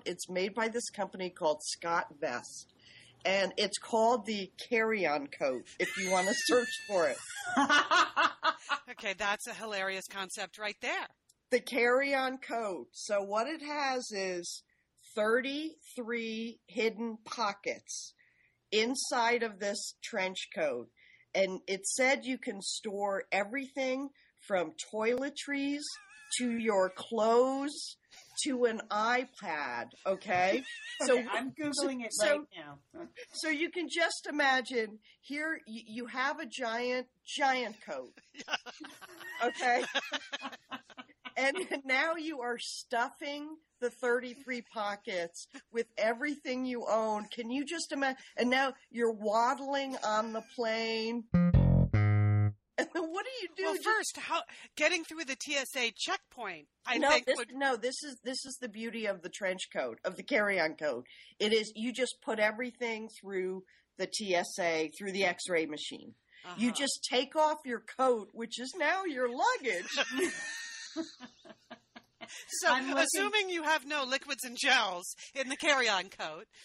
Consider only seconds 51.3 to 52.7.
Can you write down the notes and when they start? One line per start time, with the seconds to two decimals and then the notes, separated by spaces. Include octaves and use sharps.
51.34 F3
51.53 F1
51.94 G#2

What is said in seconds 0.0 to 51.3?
It's made by this company called Scott Vest. And it's called the carry on coat if you want to search for it. okay, that's a hilarious concept right there. The carry on coat. So, what it has is 33 hidden pockets inside of this trench coat. And it said you can store everything from toiletries to your clothes to an iPad. Okay, so okay, I'm googling it so, right now. so you can just imagine here you have a giant giant coat. Okay, and now you are stuffing the the 33 pockets with everything you own. Can you just imagine? And now you're waddling on the plane.